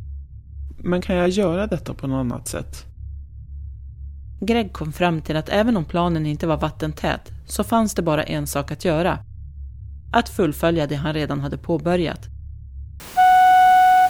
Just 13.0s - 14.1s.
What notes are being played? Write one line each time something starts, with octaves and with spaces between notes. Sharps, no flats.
F#5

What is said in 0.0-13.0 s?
Men kan jag göra detta på något annat sätt? Greg kom fram till att även om planen inte var vattentät så fanns det bara en sak att göra. Att fullfölja det han redan hade påbörjat.